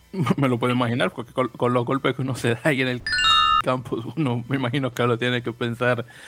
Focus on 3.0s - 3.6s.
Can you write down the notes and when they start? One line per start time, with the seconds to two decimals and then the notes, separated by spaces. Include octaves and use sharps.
3.07 A6
3.12 F#6
3.18 F7
3.24 E6
3.30 D#6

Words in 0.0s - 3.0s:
Me lo puedo imaginar, porque con, los golpes que uno se da ahí en el